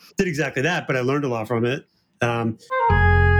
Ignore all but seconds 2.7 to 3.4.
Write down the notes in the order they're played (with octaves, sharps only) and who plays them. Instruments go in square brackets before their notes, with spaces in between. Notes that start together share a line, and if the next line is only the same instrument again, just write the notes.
[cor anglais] C5
A#4
[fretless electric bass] F1 [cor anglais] G#4